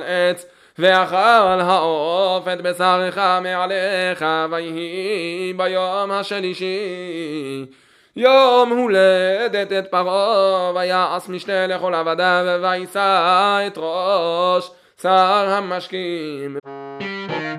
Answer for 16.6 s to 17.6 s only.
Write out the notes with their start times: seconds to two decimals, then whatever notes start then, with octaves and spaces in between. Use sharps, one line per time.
16.65 C#3
17.01 G3
17.29 B2 D#3 E3 F#3
17.44 F5